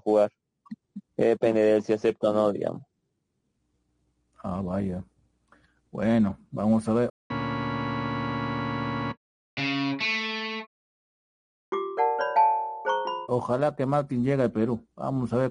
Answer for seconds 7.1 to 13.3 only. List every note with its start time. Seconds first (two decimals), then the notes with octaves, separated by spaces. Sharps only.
7.30 D2 A#2 C#4 B5
9.58 C#3
10.01 A3
11.72 F4 G4 D6
11.97 A#4 D5 F#5 A5
12.19 B4 C#5 D5 B5
12.36 F5 G#5 A5
12.85 G#4 C5 A#5 C#6
13.05 F4 B5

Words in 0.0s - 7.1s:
jugar. Que depende de él si acepta o no, digamos. Ah, vaya. Bueno, vamos a ver.